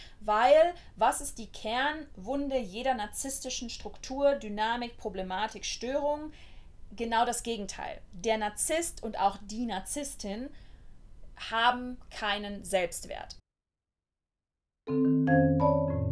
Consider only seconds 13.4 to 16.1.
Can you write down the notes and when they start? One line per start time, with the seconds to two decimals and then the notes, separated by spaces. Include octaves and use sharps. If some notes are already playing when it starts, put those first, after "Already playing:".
14.87 D3 C4 A4
15.05 D#3
15.27 F2 D#3 C#4 C5 F5 G#6
15.60 C#5 D5 A5 B5
15.88 F2 A2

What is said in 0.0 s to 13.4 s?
weil was ist die Kernwunde jeder narzisstischen Struktur, Dynamik, Problematik, Störung? Genau das Gegenteil. Der Narzisst und auch die Narzisstin haben keinen Selbstwert.